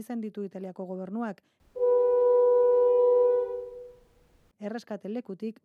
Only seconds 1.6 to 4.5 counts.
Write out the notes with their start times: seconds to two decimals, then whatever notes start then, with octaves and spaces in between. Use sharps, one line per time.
1.77 G4 A#4 B4